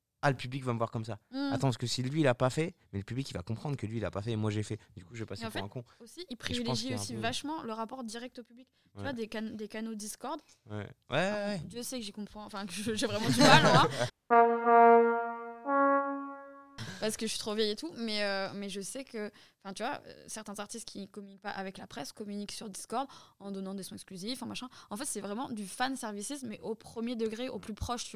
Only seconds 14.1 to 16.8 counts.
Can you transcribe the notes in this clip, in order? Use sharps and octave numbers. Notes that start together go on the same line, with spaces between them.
A#3
A#3
C#4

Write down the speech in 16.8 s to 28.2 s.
parce que je suis trop vieille et tout. Mais, euh, mais je sais que, enfin tu vois, euh, certains artistes qui communiquent pas avec la presse communiquent sur Discord en donnant des sons exclusifs, en machin. En fait, c'est vraiment du fan services, mais au premier degré, au plus proche, tu